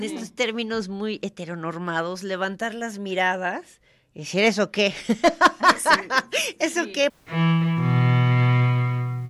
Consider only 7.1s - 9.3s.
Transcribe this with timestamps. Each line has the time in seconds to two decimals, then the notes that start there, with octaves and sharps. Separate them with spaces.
7.29 E3
7.80 B2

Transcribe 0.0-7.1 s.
estos términos muy heteronormados, levantar las miradas y decir, ¿eso qué? ¿Eso qué?